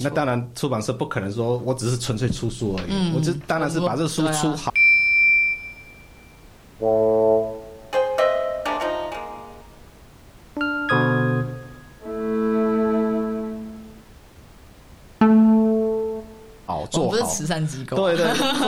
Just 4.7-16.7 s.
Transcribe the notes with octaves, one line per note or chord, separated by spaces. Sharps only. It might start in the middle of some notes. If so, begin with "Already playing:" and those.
D7
A2
G#4 C5 G5
C4 B4 D#5 E5
C3 G#3 A#3 D4
C3 F3 D#4
G#3 A#3
D4 F6
B2 D3 C5 D#6 G#6
A3 E4
A3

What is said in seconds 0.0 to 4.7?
那当然，出版社不可能说我只是纯粹出书而已，嗯、我这当然是把这个书出好。